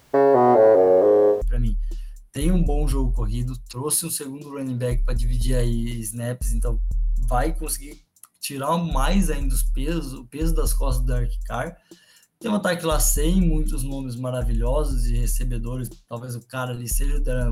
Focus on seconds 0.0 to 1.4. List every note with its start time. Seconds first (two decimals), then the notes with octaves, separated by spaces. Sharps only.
0.14 C#3
0.34 B2
0.55 A2
0.75 F#2
1.02 G#2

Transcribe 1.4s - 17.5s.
para mim. Tem um bom jogo corrido, trouxe um segundo running back para dividir aí snaps, então vai conseguir tirar mais ainda os pesos, o peso das costas do Derek Carr. Tem um ataque lá sem muitos nomes maravilhosos e recebedores. Talvez o cara ali seja o Darren